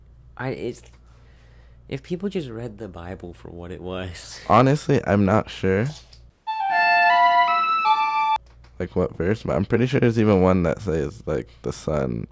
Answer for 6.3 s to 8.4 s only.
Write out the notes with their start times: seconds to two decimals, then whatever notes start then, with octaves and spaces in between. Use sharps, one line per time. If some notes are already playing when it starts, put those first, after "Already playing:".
6.47 A5
6.60 G5
6.72 F5 A5
7.10 B5
7.48 E6
7.85 A5 D6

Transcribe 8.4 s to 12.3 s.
like what verse, but I'm pretty sure there's even one that says like the sun